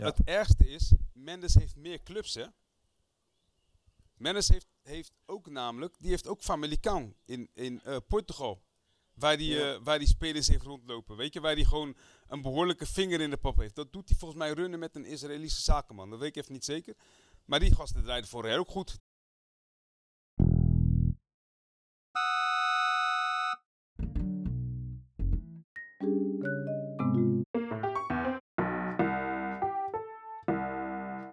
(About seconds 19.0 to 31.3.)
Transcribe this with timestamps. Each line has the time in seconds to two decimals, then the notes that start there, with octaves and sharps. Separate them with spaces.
20.40 E1
22.16 F#5 D#6 E6
23.99 D3 A#3
24.15 D3 F#3
24.46 B1
25.19 F1
25.33 E3
25.76 A#6
26.01 G3 C#4 D4 G4 G#4
26.41 C#3 C#5 F#6
26.67 D#5
26.99 G#2 C3 G#3 B3 C4 D6
27.15 G#3 F4
27.54 A#3
27.71 A2
27.83 G4
27.95 C#6
28.10 E2
28.25 C4
28.58 B1
28.99 C2
29.62 G4
29.94 A4
30.48 C2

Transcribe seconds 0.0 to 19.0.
het ergste is, Mendes heeft meer clubs, hè? Mendes heeft, heeft ook namelijk, die heeft ook Famalicão in, in eh, Portugal. Waar die, Ja. eh, waar die spelers heeft rondlopen. Weet je, waar hij gewoon een behoorlijke vinger in de pop heeft. Dat doet hij volgens mij runnen met een Israëlische zakenman. Dat weet ik even niet zeker. Maar die gasten draaiden vorig jaar ook goed.